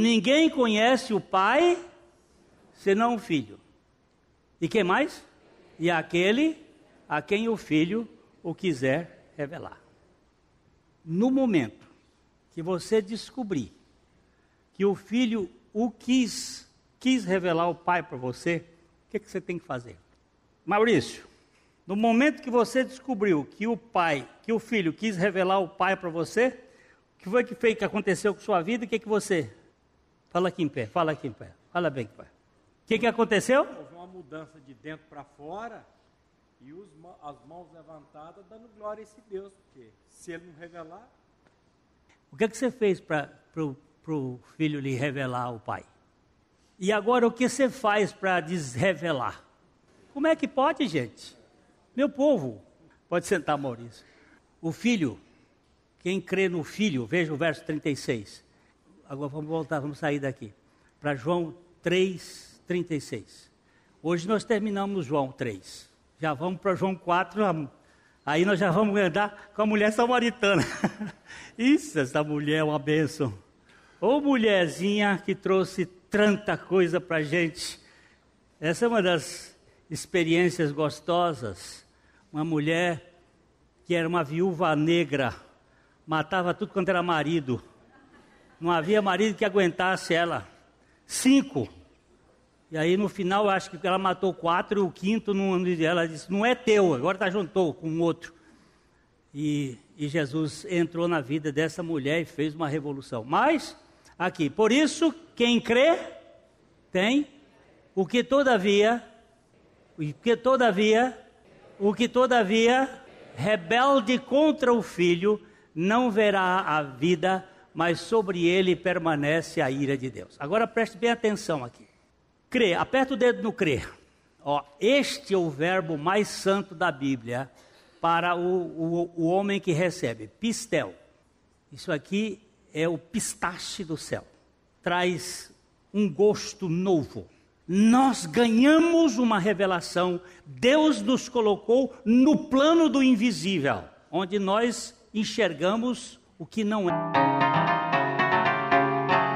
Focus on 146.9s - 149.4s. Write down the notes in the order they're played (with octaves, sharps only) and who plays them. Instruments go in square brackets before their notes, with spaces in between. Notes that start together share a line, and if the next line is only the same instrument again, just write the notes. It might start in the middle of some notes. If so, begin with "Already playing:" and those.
Already playing: [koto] E3 G3 D4 E4
C#3 C#4 D#4
D#4 F4
E3 G3
D#4 F4
C#3 E4 F#4
E4 F#4
F#3 A3
F4 G4
C#3 F4 G4
F#3 A3 F#4 G#4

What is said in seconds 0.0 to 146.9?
ninguém conhece o Pai senão o Filho. E quem mais? E aquele a quem o filho o quiser revelar. No momento que você descobrir que o filho o quis, quis revelar o pai para você, o que, que você tem que fazer? Maurício, no momento que você descobriu que o pai, que o filho quis revelar o pai para você, o que foi que fez que aconteceu com sua vida? O que que você Fala aqui em pé, fala aqui em pé. Fala bem, pai. O que que aconteceu? Mudança de dentro para fora e os, as mãos levantadas dando glória a esse Deus, porque se ele não revelar. O que, é que você fez para o filho lhe revelar o pai? E agora o que você faz para desrevelar? Como é que pode, gente? Meu povo, pode sentar, Maurício. O filho, quem crê no filho, veja o verso 36. Agora vamos voltar, vamos sair daqui. Para João 3, 36. Hoje nós terminamos João 3 já vamos para João 4, aí nós já vamos andar com a mulher samaritana. Isso, essa mulher é uma bênção. Ô mulherzinha que trouxe tanta coisa para gente. Essa é uma das experiências gostosas. Uma mulher que era uma viúva negra, matava tudo quanto era marido. Não havia marido que aguentasse ela. Cinco. E aí no final, acho que ela matou quatro e o quinto, não, ela disse, não é teu, agora está juntou com outro. E, e Jesus entrou na vida dessa mulher e fez uma revolução. Mas, aqui, por isso, quem crê, tem o que todavia, o que todavia, o que todavia, rebelde contra o filho, não verá a vida, mas sobre ele permanece a ira de Deus. Agora preste bem atenção aqui. Crer, aperta o dedo no crer. Ó, este é o verbo mais santo da Bíblia para o, o, o homem que recebe. Pistel. Isso aqui é o pistache do céu. Traz um gosto novo. Nós ganhamos uma revelação. Deus nos colocou no plano do invisível, onde nós enxergamos o que não